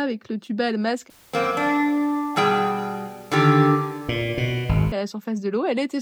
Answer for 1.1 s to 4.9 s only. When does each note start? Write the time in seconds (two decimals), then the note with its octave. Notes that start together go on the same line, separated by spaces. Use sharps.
1.33 F#2 A#3 C4
1.57 D4
2.36 B2 G3 G#4 G5
3.31 D3 D#3 G4
4.09 A#2
4.37 B2
4.69 G#1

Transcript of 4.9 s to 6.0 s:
à la surface de l'eau. Elle était